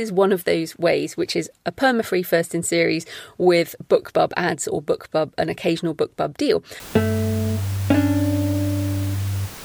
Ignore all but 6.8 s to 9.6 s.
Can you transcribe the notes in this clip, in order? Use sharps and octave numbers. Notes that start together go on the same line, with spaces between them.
G2 A3
C#4 D4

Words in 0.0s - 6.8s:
is one of those ways, which is a perma free first in series with BookBub ads or BookBub, an occasional BookBub deal.